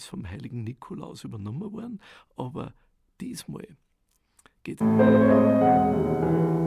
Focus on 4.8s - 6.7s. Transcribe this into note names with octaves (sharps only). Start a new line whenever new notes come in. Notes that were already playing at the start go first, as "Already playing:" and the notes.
Already playing: A1 A2
C4 C5
C#5
G#3 D#5
E1 F#5
D#2
E3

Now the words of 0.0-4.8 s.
ist vom heiligen Nikolaus übernommen worden, aber diesmal geht